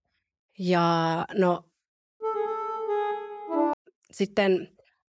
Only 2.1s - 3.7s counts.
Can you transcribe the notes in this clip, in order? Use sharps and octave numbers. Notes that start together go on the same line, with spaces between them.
A4
G#4
A4
G#4
E4
D4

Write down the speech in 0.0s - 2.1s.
Ja no